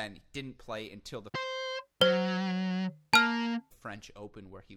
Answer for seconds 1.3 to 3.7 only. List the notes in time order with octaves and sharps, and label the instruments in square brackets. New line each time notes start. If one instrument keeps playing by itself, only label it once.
[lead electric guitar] C5
[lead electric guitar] F#3 [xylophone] C5
[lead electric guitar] A#3 [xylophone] A5 F6